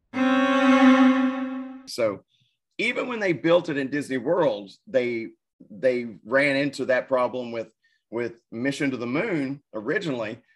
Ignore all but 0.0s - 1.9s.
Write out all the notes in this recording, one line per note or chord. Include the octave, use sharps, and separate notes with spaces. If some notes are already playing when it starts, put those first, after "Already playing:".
C4 C#4